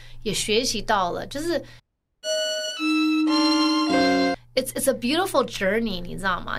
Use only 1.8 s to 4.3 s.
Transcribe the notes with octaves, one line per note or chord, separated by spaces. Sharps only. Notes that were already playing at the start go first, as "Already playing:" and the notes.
D#5 F#6
D#4 E6
D4 C6 F6
F#2 C5 F5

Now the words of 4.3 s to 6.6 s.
It's it's a beautiful journey，你知道吗？